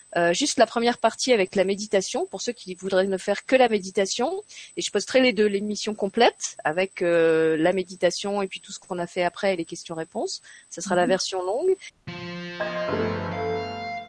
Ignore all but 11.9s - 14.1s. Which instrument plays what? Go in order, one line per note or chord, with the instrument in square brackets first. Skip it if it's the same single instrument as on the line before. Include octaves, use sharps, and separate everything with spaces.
[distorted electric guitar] F3
[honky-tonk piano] D#5 C6 G#6
G1 A3
[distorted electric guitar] F5